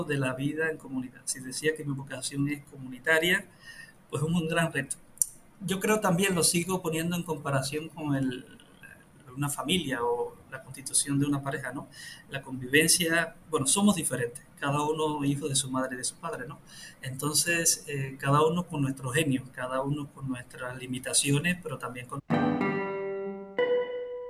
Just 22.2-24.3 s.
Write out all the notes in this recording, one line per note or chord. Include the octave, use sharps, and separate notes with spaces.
D#2 G#2 B3 D4 G5
G3
B4